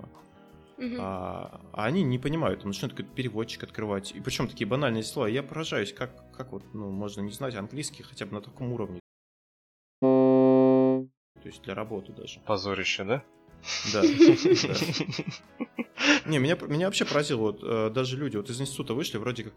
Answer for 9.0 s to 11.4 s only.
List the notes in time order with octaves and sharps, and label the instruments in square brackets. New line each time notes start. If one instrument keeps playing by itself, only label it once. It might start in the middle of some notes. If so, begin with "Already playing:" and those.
[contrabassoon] C3